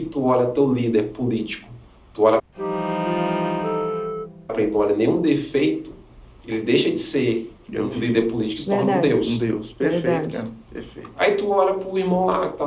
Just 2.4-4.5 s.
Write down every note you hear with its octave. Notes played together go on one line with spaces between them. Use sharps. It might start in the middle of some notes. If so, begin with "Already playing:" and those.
E3 F3 G3 D#4 G4
F4
A4